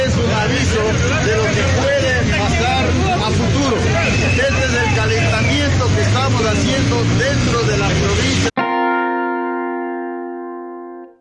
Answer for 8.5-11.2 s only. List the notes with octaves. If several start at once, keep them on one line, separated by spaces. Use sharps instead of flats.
C4 F4 A#4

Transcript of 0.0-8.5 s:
es un aviso de lo que puede pasar a futuro. Este es el calentamiento que estamos haciendo dentro de la provincia